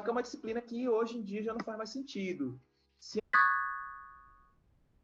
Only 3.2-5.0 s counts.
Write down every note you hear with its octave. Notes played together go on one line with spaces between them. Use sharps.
C#6 D#6 F#6 G#6 A6 B6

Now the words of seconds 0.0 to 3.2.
que é uma disciplina que hoje em dia já não faz mais sentido. Se